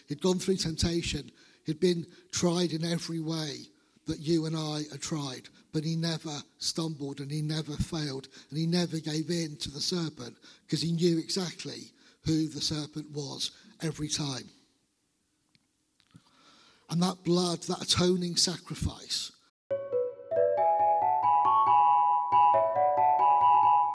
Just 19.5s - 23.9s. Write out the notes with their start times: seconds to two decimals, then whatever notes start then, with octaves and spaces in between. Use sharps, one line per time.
19.71 C#5
19.92 B4
20.31 E5
20.36 B4 D5
20.57 E5 G#5
20.79 E5 G#5
21.02 F#5 A5
21.23 G#5 B5
21.45 A5 C#6
21.67 G#5 B5
22.32 G#5 B5
22.54 C#5 E5
22.76 D5 F#5
22.97 F#5 A5
23.19 G#5 B5
23.41 G#5 B5
23.54 A5
23.63 G#5 B5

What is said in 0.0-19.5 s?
He'd gone through temptation. He'd been tried in every way that you and I are tried, but he never stumbled and he never failed and he never gave in to the serpent because he knew exactly who the serpent was every time. And that blood, that atoning sacrifice